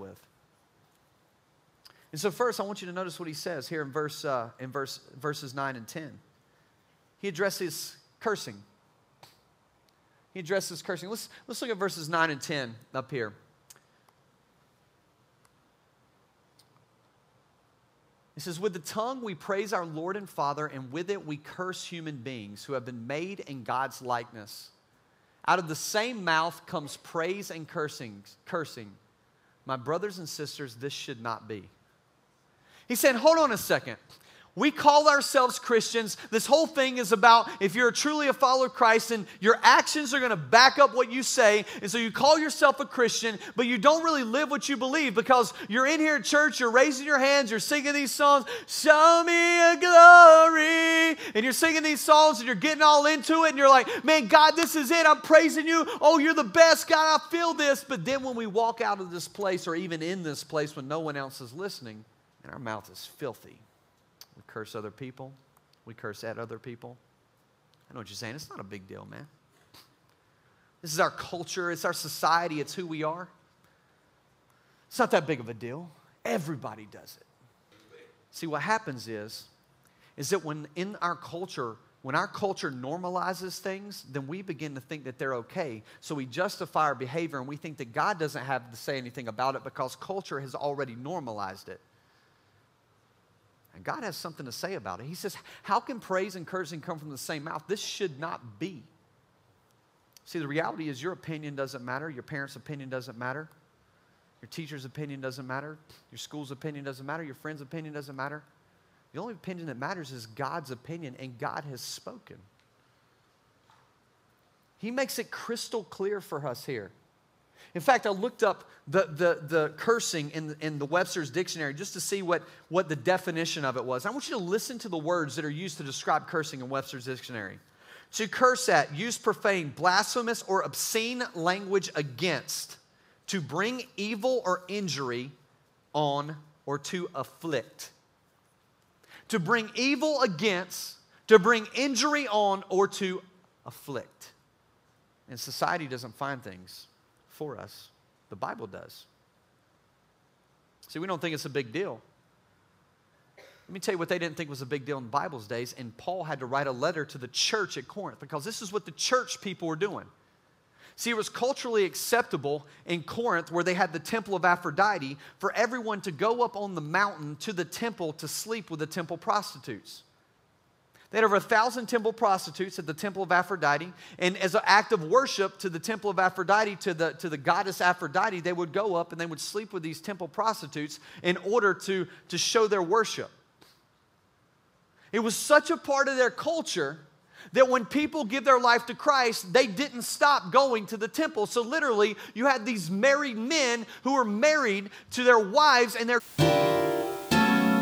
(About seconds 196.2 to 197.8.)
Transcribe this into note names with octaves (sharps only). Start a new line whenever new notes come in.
D4 E4 F4 G4 A#4
F#3 A3 B3 C#4 A4 F5